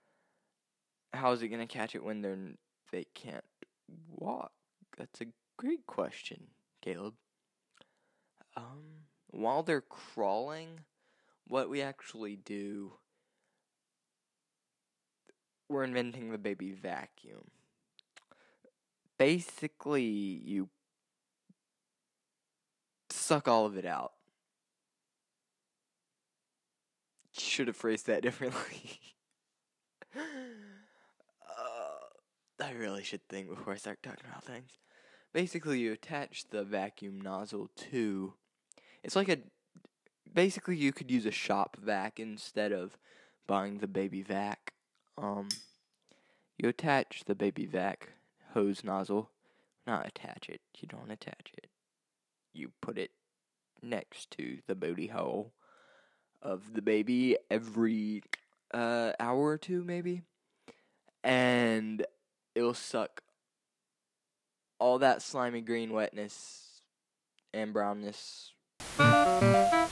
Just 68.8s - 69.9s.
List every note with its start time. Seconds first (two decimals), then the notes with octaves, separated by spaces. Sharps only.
68.99 A#2 D3 D4
69.13 F5
69.25 F#3
69.41 A#2 G3
69.54 F5
69.72 E4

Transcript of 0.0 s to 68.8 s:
How is it gonna catch it when they're they can't walk? That's a great question, Caleb. Um, while they're crawling, what we actually do, we're inventing the baby vacuum basically you suck all of it out. Should have phrased that differently. uh, I really should think before I start talking about things. Basically, you attach the vacuum nozzle to It's like a basically you could use a shop vac instead of buying the baby vac. Um, you attach the baby vac hose nozzle, not attach it. You don't attach it. You put it next to the booty hole of the baby every uh, hour or two, maybe, and it'll suck all that slimy green wetness and brownness,